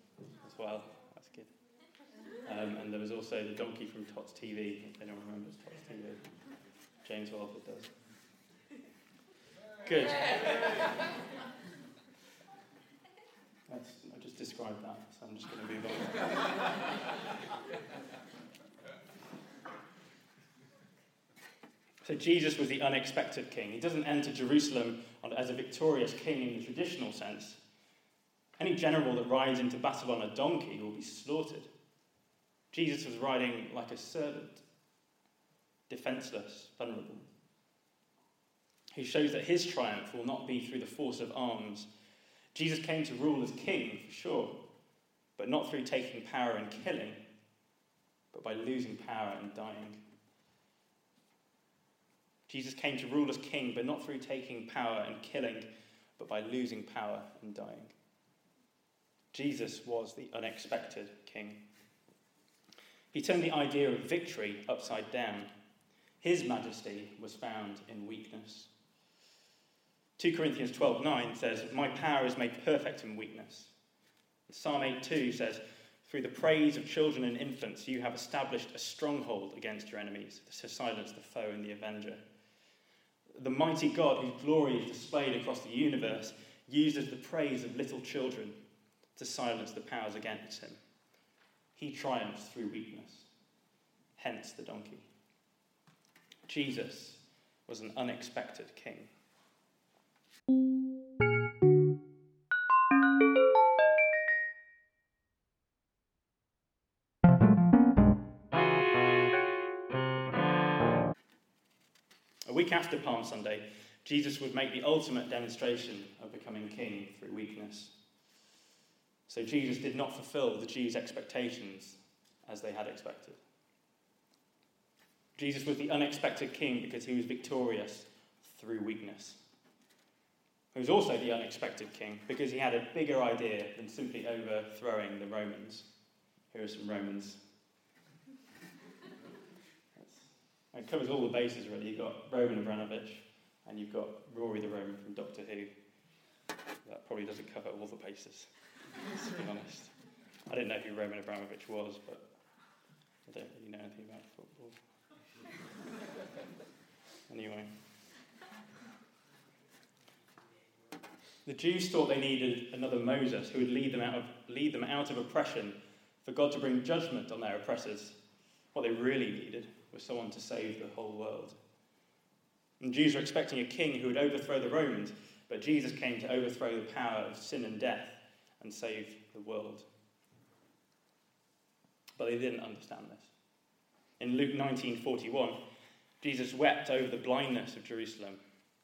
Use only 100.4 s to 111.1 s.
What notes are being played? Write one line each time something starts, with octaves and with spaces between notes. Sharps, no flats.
C4
A#2 G#4 G#5 F6 C#7
D3 F#4
F#6
C6
C#4
F#6
A4
C5
A5
D#5
D7
A#6
A#6
C3 F3
A#2 F#3 G#3 A3
F3
A#3 B3 C#4
B1 G2 G#3
C#3 E3 F4 F#4 G#4
B2
C#5 F#5 G5
C3
D3 F3 B3
A#1 D#2 A#2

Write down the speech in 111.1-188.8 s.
A week after Palm Sunday, Jesus would make the ultimate demonstration of becoming king through weakness. So Jesus did not fulfill the Jews' expectations as they had expected. Jesus was the unexpected king because he was victorious through weakness He was also the unexpected king because he had a bigger idea than simply overthrowing the Romans. Here are some Romans. it covers all the bases, really. You've got Roman Abramovich, and you've got Rory the Roman from Doctor Who. That probably doesn't cover all the bases, to be honest. I didn't know who Roman Abramovich was, but I don't really know anything about football. anyway. The Jews thought they needed another Moses who would lead them out of, lead them out of oppression for God to bring judgment on their oppressors. What they really needed was someone to save the whole world. And Jews were expecting a king who would overthrow the Romans, but Jesus came to overthrow the power of sin and death and save the world. But they didn't understand this. In Luke 19:41, Jesus wept over the blindness of Jerusalem